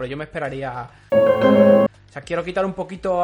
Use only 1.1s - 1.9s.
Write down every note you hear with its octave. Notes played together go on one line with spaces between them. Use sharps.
A2 C#5
C5
G#3 C4 C5
C#5
A2